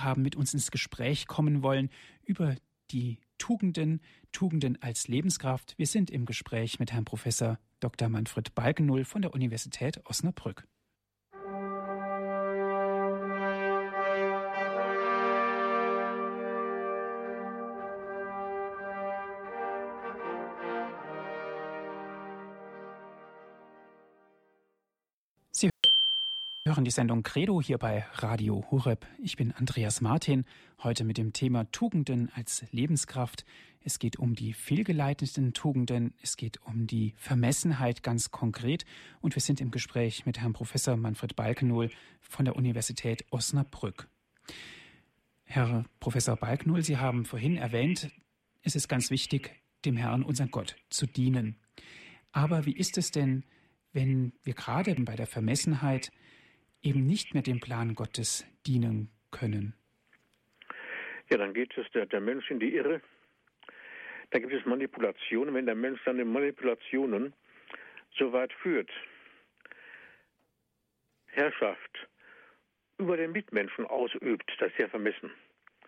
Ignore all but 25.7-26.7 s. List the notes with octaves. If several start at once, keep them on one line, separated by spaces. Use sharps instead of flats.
G7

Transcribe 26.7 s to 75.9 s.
hören die Sendung Credo hier bei Radio Hureb. Ich bin Andreas Martin, heute mit dem Thema Tugenden als Lebenskraft. Es geht um die fehlgeleiteten Tugenden, es geht um die Vermessenheit ganz konkret und wir sind im Gespräch mit Herrn Professor Manfred Balkenohl von der Universität Osnabrück. Herr Professor Balkenohl, Sie haben vorhin erwähnt, es ist ganz wichtig, dem Herrn, unseren Gott, zu dienen. Aber wie ist es denn, wenn wir gerade bei der Vermessenheit eben nicht mehr dem Plan Gottes dienen können? Ja, dann geht es der, der Mensch in die Irre. Da gibt es Manipulationen. Wenn der Mensch seine Manipulationen so weit führt, Herrschaft über den Mitmenschen ausübt, das ist ja vermessen.